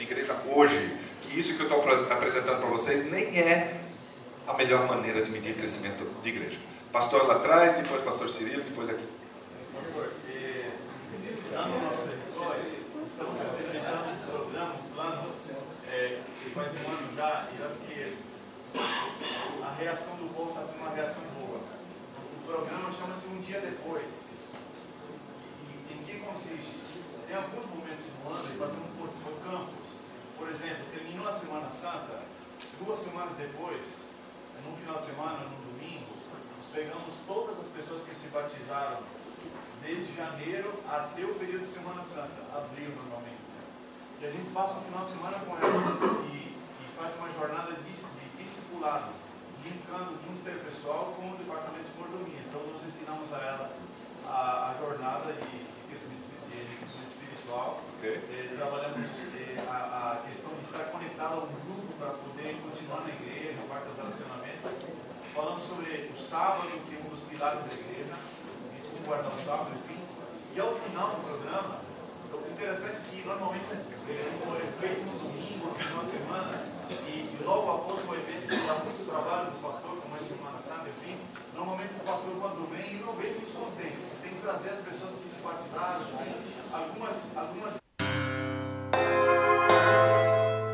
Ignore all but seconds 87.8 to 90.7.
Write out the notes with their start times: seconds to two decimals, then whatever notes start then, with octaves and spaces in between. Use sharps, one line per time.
87.99 G2 C3
88.93 C4 F4 G#4 C6
89.69 A2 C4 B4 E5 F#5